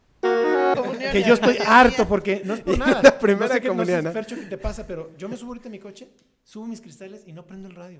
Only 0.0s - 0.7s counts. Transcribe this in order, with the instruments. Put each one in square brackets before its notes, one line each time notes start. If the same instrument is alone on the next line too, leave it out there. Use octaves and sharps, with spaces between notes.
[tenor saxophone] A#3 [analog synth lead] F#4
[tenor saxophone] D#4
C#4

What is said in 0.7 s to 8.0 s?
comunión que ya yo estoy harto porque no es por nada. la primera no sé qué, comunión, no sé, Fercho, qué te pasa, pero yo me subo ahorita a mi coche, subo mis cristales y no prendo el radio.